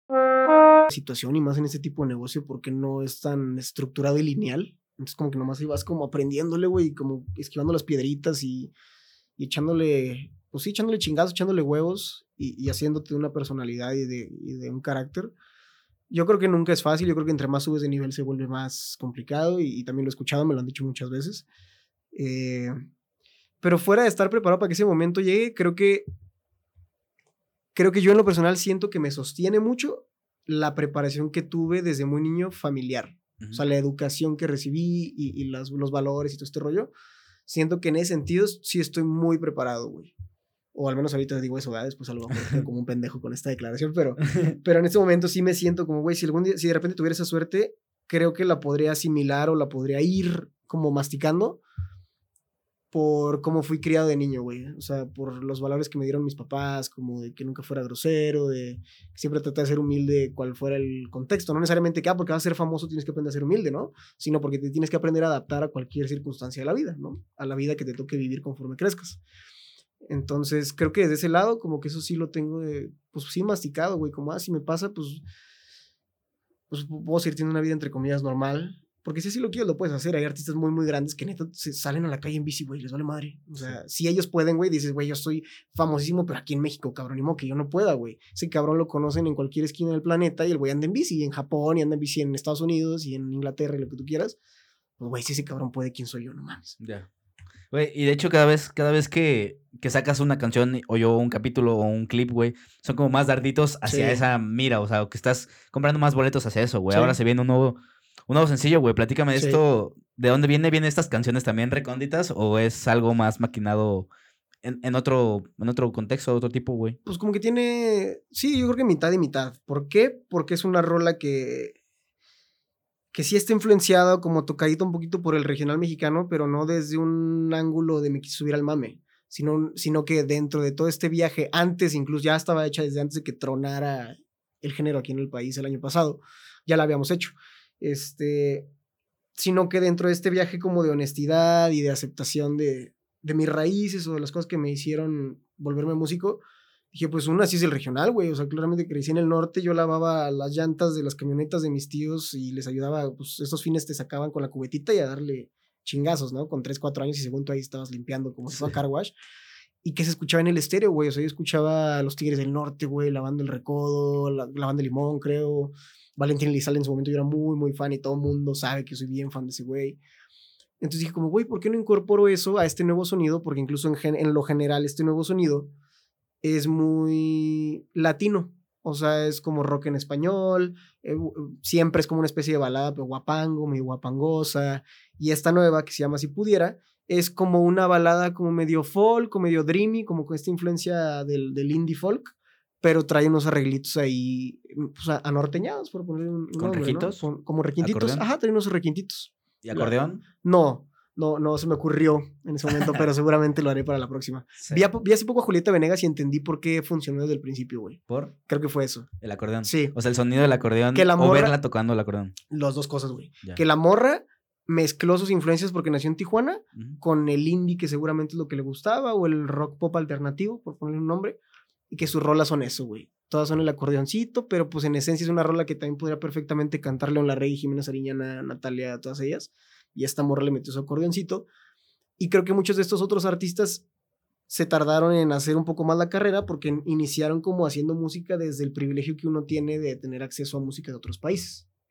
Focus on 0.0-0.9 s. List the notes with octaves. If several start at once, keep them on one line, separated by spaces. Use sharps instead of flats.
C4
D#4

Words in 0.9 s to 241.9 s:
situación y más en este tipo de negocio porque no es tan estructurado y lineal. Entonces como que nomás ibas como aprendiéndole, güey, como esquivando las piedritas y, echándole, pues sí, echándole chingazos, echándole huevos y, haciéndote de una personalidad y de, un carácter. Yo creo que nunca es fácil, yo creo que entre más subes de nivel se vuelve más complicado y, también lo he escuchado, me lo han dicho muchas veces. Eh, pero fuera de estar preparado para que ese momento llegue, creo que creo que yo en lo personal siento que me sostiene mucho la preparación que tuve desde muy niño familiar. O sea, la educación que recibí y, los valores y todo este rollo. Siento que en ese sentido sí estoy muy preparado, güey. O al menos ahorita digo eso, ¿verdad? Después algo como un pendejo con esta declaración, pero, pero en este momento sí me siento como, güey, si algún día, si de repente tuviera esa suerte, creo que la podría asimilar o la podría ir como masticando por cómo fui criado de niño, güey. O sea, por los valores que me dieron mis papás, como de que nunca fuera grosero, de que siempre traté de ser humilde cual fuera el contexto. No necesariamente que, ah, porque vas a ser famoso tienes que aprender a ser humilde, ¿no? Sino porque te tienes que aprender a adaptar a cualquier circunstancia de la vida, ¿no? A la vida que te toque vivir conforme crezcas. Entonces, creo que desde ese lado, como que eso sí lo tengo, de, pues sí, masticado, güey. Como, ah, si me pasa, pues, pues puedo seguir teniendo una vida, entre comillas, normal porque si así lo quieres, lo puedes hacer. Hay artistas muy, muy grandes que neta se salen a la calle en bici, güey, les vale madre. O sea, si ellos pueden, güey, dices, güey, yo soy famosísimo, pero aquí en México, cabrón, ni modo que yo no pueda, güey. Ese cabrón lo conocen en cualquier esquina del planeta y el güey anda en bici, en Japón, y anda en bici en Estados Unidos y en Inglaterra y lo que tú quieras. Pues, güey, si ese cabrón puede, ¿quién soy yo? No mames. Ya. Güey, y de hecho, cada vez, cada vez que, que, sacas una canción o yo un capítulo o un clip, güey, son como más darditos hacia esa mira, o sea, que estás comprando más boletos hacia eso, güey. Ahora se viene un nuevo un nuevo sencillo, güey. Platícame de esto. ¿De dónde viene? ¿Vienen estas canciones también recónditas o es algo más maquinado en, otro, en otro contexto, otro tipo, güey? Pues como que tiene. Sí, yo creo que mitad y mitad. ¿Por qué? Porque es una rola que. que sí está influenciada como tocadito un poquito por el regional mexicano, pero no desde un ángulo de me quise subir al mame. Sino, sino que dentro de todo este viaje, antes incluso ya estaba hecha desde antes de que tronara el género aquí en el país el año pasado, ya la habíamos hecho este, sino que dentro de este viaje como de honestidad y de aceptación de, de mis raíces o de las cosas que me hicieron volverme músico, dije, pues una sí es el regional, güey, o sea, claramente crecí en el norte, yo lavaba las llantas de las camionetas de mis tíos y les ayudaba, pues estos fines te sacaban con la cubetita y a darle chingazos, ¿no? Con 3, 4 años y según tú ahí estabas limpiando como si fuera car wash. Y que se escuchaba en el estéreo, güey. O sea, yo escuchaba a los Tigres del Norte, güey, lavando el recodo, la, lavando el limón, creo. Valentín Elizalde en su momento yo era muy, muy fan y todo el mundo sabe que soy bien fan de ese güey. Entonces dije como, güey, ¿por qué no incorporo eso a este nuevo sonido? Porque incluso en, en lo general este nuevo sonido es muy latino. O sea, es como rock en español, eh, siempre es como una especie de balada, pero guapango, medio guapangosa. Y esta nueva, que se llama Si Pudiera, es como una balada como medio folk, como medio dreamy, como con esta influencia del, del indie folk pero trae unos arreglitos ahí pues, anorteñados, por poner un, ¿Con requintos? como requintitos. Ajá, trae unos requintitos. ¿Y acordeón? No, no, no se me ocurrió en ese momento, pero seguramente lo haré para la próxima. Vi, hace poco a Julieta Venegas y entendí por qué funcionó desde el principio, güey. ¿Por? Creo que fue eso. El acordeón. Sí. O sea, el sonido del acordeón que la morra, o verla tocando el acordeón. Las dos cosas, güey. Que la morra mezcló sus influencias porque nació en Tijuana con el indie que seguramente es lo que le gustaba o el rock pop alternativo, por ponerle un nombre y que sus rolas son eso, güey. Todas son el acordeoncito, pero pues en esencia es una rola que también podría perfectamente cantar León Larrey, Jimena Sariñana, Natalia, todas ellas. Y esta morra le metió su acordeoncito. Y creo que muchos de estos otros artistas se tardaron en hacer un poco más la carrera porque iniciaron como haciendo música desde el privilegio que uno tiene de tener acceso a música de otros países.